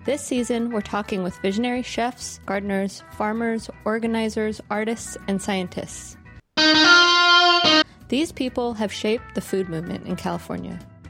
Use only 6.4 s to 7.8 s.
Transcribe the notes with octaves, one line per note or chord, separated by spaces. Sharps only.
D#4
D#4
F4
D#4